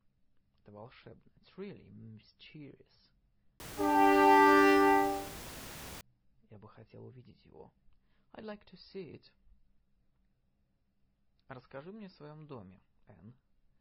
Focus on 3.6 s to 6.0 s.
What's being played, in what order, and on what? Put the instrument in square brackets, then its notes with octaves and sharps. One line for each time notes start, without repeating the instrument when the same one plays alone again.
[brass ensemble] D4 G4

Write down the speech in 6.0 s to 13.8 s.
Я бы хотел увидеть его. I'd like to see it. Расскажи мне о своем доме, Энн.